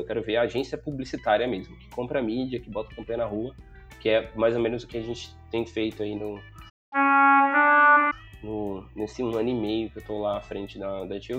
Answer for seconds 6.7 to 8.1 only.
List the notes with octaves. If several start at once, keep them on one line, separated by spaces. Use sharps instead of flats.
C#4
D4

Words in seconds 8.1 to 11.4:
no nesse um ano e meio que eu estou lá à frente da, da Tio